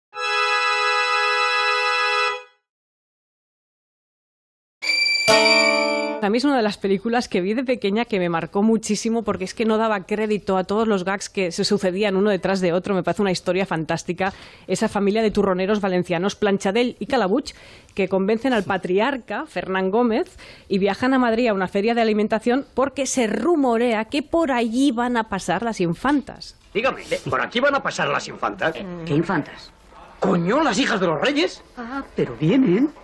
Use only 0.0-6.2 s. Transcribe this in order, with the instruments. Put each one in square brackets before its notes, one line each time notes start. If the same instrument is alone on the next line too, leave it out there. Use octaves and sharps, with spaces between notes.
[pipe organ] G#4 B4 G#5 E6
[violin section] D7
[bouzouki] A3 D4 D#4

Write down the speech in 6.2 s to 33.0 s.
A mí es una de las películas que vi de pequeña que me marcó muchísimo porque es que no daba crédito a todos los gags que se sucedían uno detrás de otro. Me parece una historia fantástica. Esa familia de turroneros valencianos, Planchadell y Calabuch, que convencen al patriarca, Fernán Gómez, y viajan a Madrid a una feria de alimentación porque se rumorea que por allí van a pasar las infantas. Dígame, ¿por aquí van a pasar las infantas? ¿Qué infantas? ¿Coño, las hijas de los reyes? Ah, pero vienen.